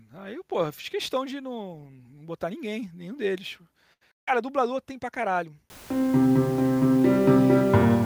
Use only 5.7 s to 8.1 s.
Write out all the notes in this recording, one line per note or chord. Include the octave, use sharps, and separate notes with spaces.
C4
C3
C3
C4
C3
G3
C3
G3
A#2